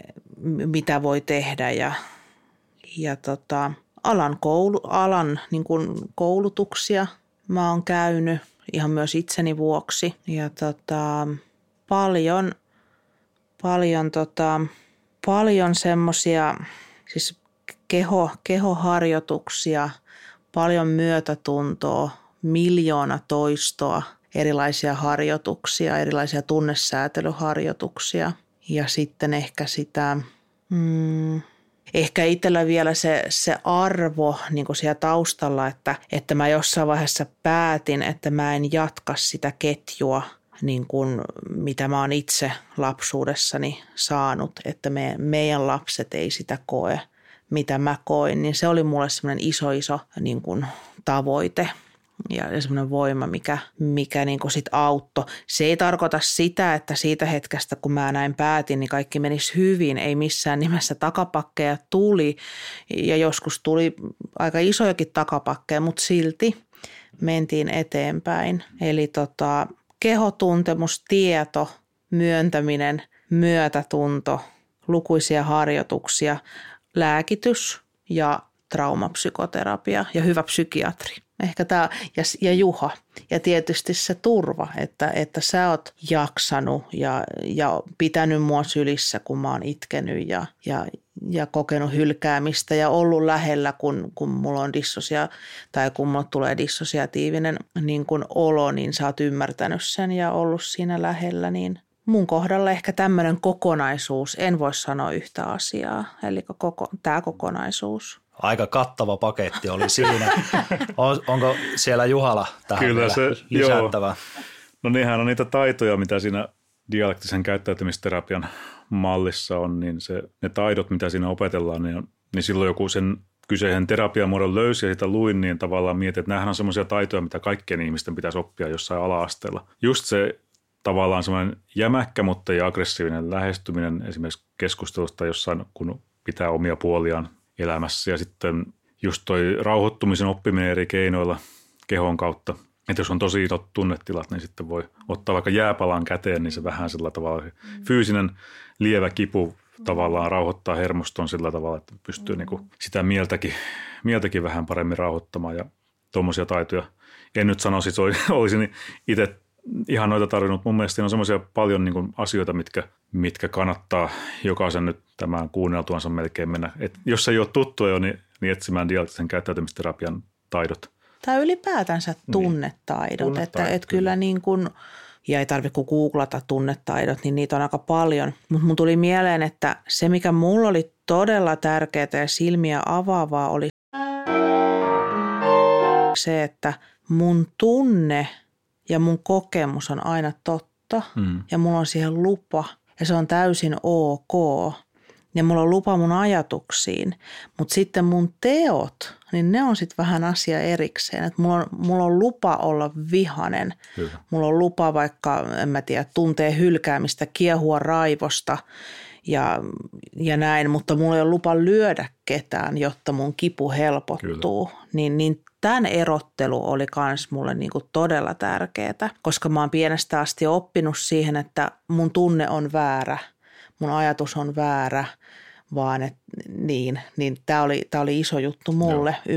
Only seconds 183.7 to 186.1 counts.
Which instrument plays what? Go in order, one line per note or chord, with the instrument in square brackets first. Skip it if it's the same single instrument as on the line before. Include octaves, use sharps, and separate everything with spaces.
[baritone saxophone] C#4
[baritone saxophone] F#2 [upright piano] E4 [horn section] G5
[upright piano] A1 A#4 [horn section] F3 F#3 E4 [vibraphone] D6
[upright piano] G#3
[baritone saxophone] D#3 [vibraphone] C#5 [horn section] A5 C6
[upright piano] C4 F4 [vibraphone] F#4 F#5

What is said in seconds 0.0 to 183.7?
m- mitä voi tehdä ja, ja tota, alan, koulu, alan niin kuin koulutuksia mä oon käynyt ihan myös itseni vuoksi. Ja tota, paljon, paljon, tota, paljon semmoisia siis keho, kehoharjoituksia, paljon myötätuntoa, miljoona toistoa, erilaisia harjoituksia, erilaisia tunnesäätelyharjoituksia. Ja sitten ehkä sitä, mm, ehkä itsellä vielä se, se arvo niin kuin siellä taustalla, että, että mä jossain vaiheessa päätin, että mä en jatka sitä ketjua, niin kuin mitä mä oon itse lapsuudessani saanut, että me, meidän lapset ei sitä koe, mitä mä koin, niin se oli mulle semmoinen iso, iso niin kuin tavoite. Ja semmoinen voima, mikä, mikä niin kuin sit auttoi. Se ei tarkoita sitä, että siitä hetkestä, kun mä näin päätin, niin kaikki menisi hyvin. Ei missään nimessä takapakkeja tuli ja joskus tuli aika isojakin takapakkeja, mutta silti mentiin eteenpäin. Eli tota, kehotuntemus, tieto, myöntäminen, myötätunto, lukuisia harjoituksia, lääkitys ja traumapsykoterapia ja hyvä psykiatri. Ehkä tämä, ja, ja Juha. Ja tietysti se turva, että, että sä oot jaksanut ja, ja pitänyt mua sylissä, kun mä oon itkenyt ja, ja, ja kokenut hylkäämistä ja ollut lähellä, kun, kun mulla on dissosia tai kun mulla tulee dissosiatiivinen niin kun olo, niin sä oot ymmärtänyt sen ja ollut siinä lähellä, niin mun kohdalla ehkä tämmöinen kokonaisuus, en voi sanoa yhtä asiaa, eli koko, tämä kokonaisuus aika kattava paketti oli siinä. On, onko siellä Juhala tähän Kyllä se, lisättävä? Joo. No niinhän on niitä taitoja, mitä siinä dialektisen käyttäytymisterapian mallissa on, niin se, ne taidot, mitä siinä opetellaan, niin, niin silloin joku sen kyseisen terapiamuodon löysi ja sitä luin, niin tavallaan mietin, että nämähän on semmoisia taitoja, mitä kaikkien ihmisten pitäisi oppia jossain ala-asteella. Just se tavallaan semmoinen jämäkkä, mutta ei aggressiivinen lähestyminen esimerkiksi keskustelusta jossain, kun pitää omia puoliaan elämässä ja sitten just toi rauhoittumisen oppiminen eri keinoilla kehon kautta. Että jos on tosi isot tunnetilat, niin sitten voi ottaa vaikka jääpalan käteen, niin se vähän sillä tavalla mm. fyysinen lievä kipu tavallaan rauhoittaa hermoston sillä tavalla, että pystyy mm. niin kuin sitä mieltäkin, mieltäkin vähän paremmin rauhoittamaan ja tuommoisia taitoja. En nyt sanoisi, että olisin itse ihan noita tarvinnut. Mun mielestä on semmoisia paljon niin kuin asioita, mitkä, mitkä kannattaa jokaisen nyt tämän kuunneltuansa melkein mennä. Et jos ei ole tuttu jo, niin, niin etsimään dialektisen käyttäytymisterapian taidot. Tai ylipäätänsä tunnetaidot. Niin. tunnetaidot että, että kyllä niin kuin, ja ei tarvitse kuin googlata tunnetaidot, niin niitä on aika paljon. Mutta mun tuli mieleen, että se mikä mulla oli todella tärkeää ja silmiä avaavaa oli